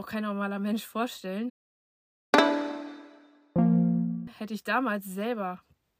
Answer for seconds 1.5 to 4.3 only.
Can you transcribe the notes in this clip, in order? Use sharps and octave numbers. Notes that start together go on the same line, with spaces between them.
D4 E4
F3 A#3